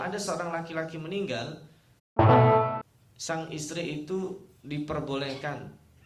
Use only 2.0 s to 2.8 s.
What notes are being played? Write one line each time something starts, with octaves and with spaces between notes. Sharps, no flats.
A2 A3
B2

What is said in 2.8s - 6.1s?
sang istri itu diperbolehkan